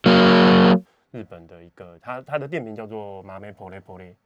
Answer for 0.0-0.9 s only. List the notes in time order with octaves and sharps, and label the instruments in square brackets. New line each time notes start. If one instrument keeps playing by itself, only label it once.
[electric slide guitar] F#3 A#3